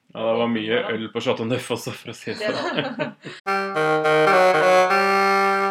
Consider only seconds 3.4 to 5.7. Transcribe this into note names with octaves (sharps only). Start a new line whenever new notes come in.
G3
D#3
D#3
G3
F#3
D#3
F#3
G3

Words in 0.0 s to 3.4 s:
Ja, det var mye øl på Chateau Neuf også, for å si det sånn.